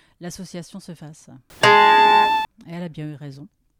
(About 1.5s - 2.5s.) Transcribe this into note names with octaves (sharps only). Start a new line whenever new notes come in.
G#3 A5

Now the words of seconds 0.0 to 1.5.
l'association se fasse.